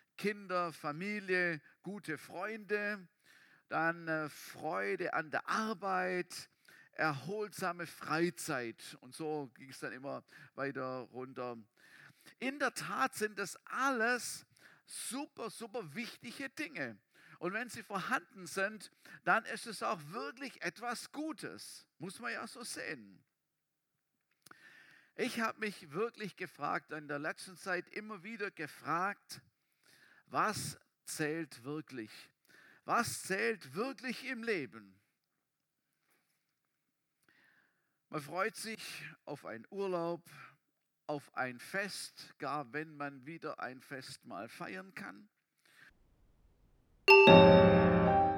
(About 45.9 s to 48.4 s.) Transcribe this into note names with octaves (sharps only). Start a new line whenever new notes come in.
G4 A5
B1 F2 G#2 C#5
G5